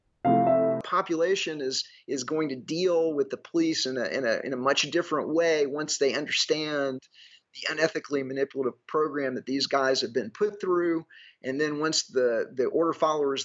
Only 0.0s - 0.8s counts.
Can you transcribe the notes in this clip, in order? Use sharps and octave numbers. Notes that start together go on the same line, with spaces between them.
C3 F3 A3 E4 F5
E5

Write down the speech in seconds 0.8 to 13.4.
population is is going to deal with the police in a in a in a much different way once they understand the unethically manipulative program that these guys have been put through. And then once the, the order followers